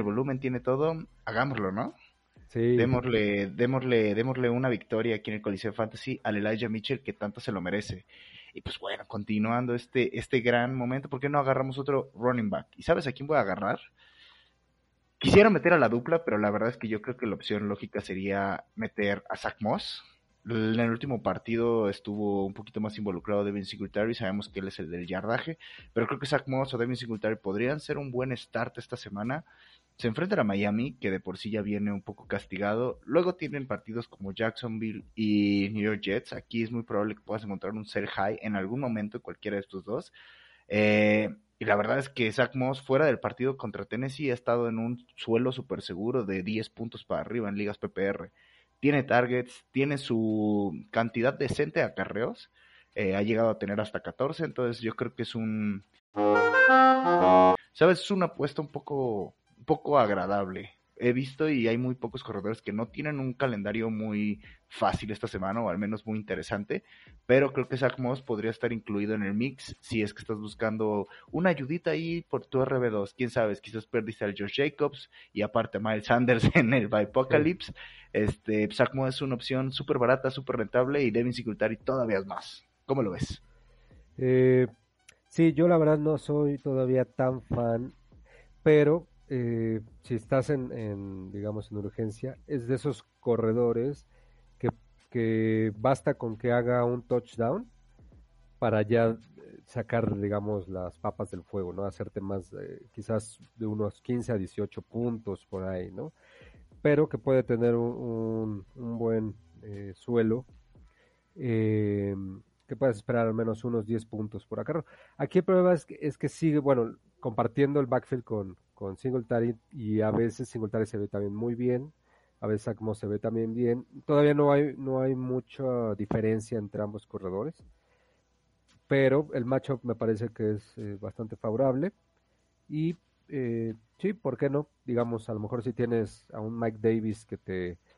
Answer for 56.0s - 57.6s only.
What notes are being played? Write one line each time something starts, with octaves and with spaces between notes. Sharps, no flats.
G#2
A#4
C5
C4
F3
F#2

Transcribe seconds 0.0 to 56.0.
el volumen, tiene todo. Hagámoslo, ¿no? Sí. Démosle, démosle, démosle una victoria aquí en el Coliseo Fantasy al Elijah Mitchell que tanto se lo merece. Y pues bueno, continuando este, este gran momento, ¿por qué no agarramos otro running back? ¿Y sabes a quién voy a agarrar? Quisiera meter a la dupla, pero la verdad es que yo creo que la opción lógica sería meter a Zach Moss. En el último partido estuvo un poquito más involucrado Devin Singletary, sabemos que él es el del yardaje, pero creo que Zach Moss o Devin Singletary podrían ser un buen start esta semana se enfrentan a Miami, que de por sí ya viene un poco castigado. Luego tienen partidos como Jacksonville y New York Jets. Aquí es muy probable que puedas encontrar un sell high en algún momento, cualquiera de estos dos. Eh, y la verdad es que Zach Moss, fuera del partido contra Tennessee, ha estado en un suelo súper seguro de 10 puntos para arriba en ligas PPR. Tiene targets, tiene su cantidad decente de acarreos. Eh, ha llegado a tener hasta 14, entonces yo creo que es un,